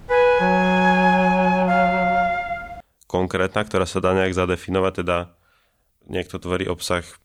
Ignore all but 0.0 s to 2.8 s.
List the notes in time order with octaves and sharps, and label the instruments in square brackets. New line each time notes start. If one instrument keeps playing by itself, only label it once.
[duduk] B4 [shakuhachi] G#5
[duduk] F#3
[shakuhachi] F5